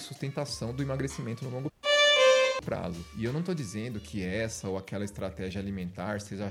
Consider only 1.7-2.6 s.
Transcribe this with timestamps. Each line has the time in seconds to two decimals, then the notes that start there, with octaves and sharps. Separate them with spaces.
1.85 D5
2.17 C5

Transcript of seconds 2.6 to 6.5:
prazo. E eu não estou dizendo que essa ou aquela estratégia alimentar seja